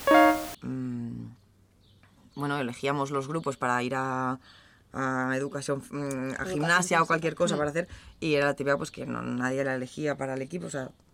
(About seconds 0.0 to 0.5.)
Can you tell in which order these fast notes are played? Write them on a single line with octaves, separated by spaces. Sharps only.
C#5 D#4 F5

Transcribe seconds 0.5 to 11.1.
Mm, bueno, elegíamos los grupos para ir a, a educación, mm, a gimnasia o cualquier cosa para hacer, y era la típica pues que no, nadie la elegía para el equipo, o sea,